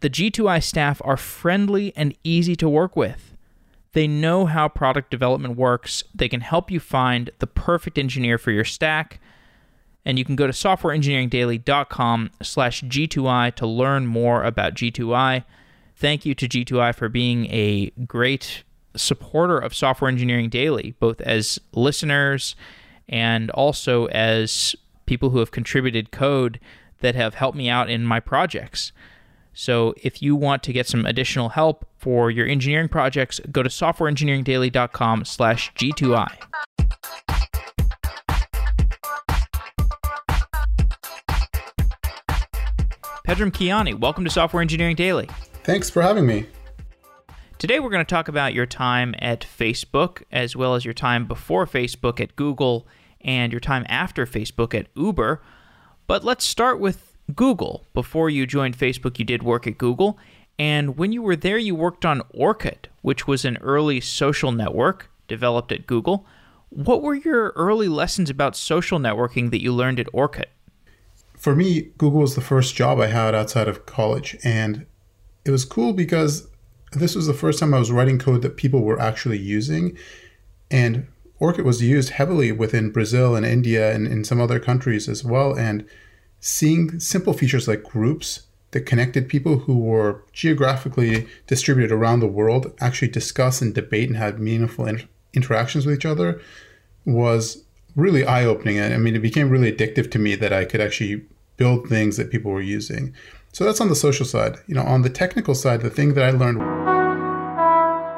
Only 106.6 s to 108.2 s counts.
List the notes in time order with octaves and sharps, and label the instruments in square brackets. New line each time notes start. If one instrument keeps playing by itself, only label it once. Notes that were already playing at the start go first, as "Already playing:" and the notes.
Already playing: [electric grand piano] F#2 E3 B3 D#4
[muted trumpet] F#4
E4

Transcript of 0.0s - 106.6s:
the G2I staff are friendly and easy to work with. They know how product development works. They can help you find the perfect engineer for your stack. And you can go to softwareengineeringdaily.com slash G2I to learn more about G2I. Thank you to G2I for being a great supporter of Software Engineering Daily, both as listeners and also as people who have contributed code that have helped me out in my projects. So if you want to get some additional help for your engineering projects, go to softwareengineeringdaily.com slash G2I. Pedram Keyani, welcome to Software Engineering Daily. Thanks for having me. Today, we're going to talk about your time at Facebook, as well as your time before Facebook at Google and your time after Facebook at Uber. But let's start with Google. Before you joined Facebook, you did work at Google. And when you were there, you worked on Orkut, which was an early social network developed at Google. What were your early lessons about social networking that you learned at Orkut? For me, Google was the first job I had outside of college. And it was cool because this was the first time I was writing code that people were actually using. And Orkut was used heavily within Brazil and India and in some other countries as well. And seeing simple features like groups that connected people who were geographically distributed around the world actually discuss and debate and have meaningful in- interactions with each other was really eye opening. I mean, it became really addictive to me that I could actually build things that people were using. So that's on the social side. You know, on the technical side, the thing that I learned